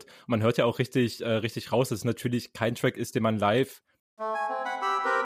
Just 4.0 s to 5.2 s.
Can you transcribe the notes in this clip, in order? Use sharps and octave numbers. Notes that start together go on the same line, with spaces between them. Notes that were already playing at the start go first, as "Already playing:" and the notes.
A3
G#5
C4
F#5 B5
G4 B5 E6
C4 G4 A#4 B4